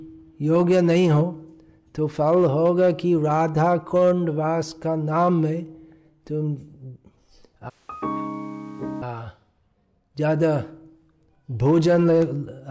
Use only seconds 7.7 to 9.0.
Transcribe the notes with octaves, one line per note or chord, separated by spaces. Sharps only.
D#6
C#3 G#3 D#4 C#6
C#3 G#3 D#4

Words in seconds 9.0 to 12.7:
ज़्यादा भोजन ले,